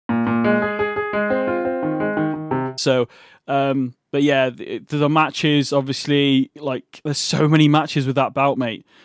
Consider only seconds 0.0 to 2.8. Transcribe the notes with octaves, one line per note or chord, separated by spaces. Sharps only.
A#2
A#2
G#3
G#4
G#4
G#4
G#3
C4
F4
C4
D#3
G#3
D#3
D#3
C3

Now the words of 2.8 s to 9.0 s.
So, um, but yeah, the, the matches obviously like there's so many matches with that bout, mate.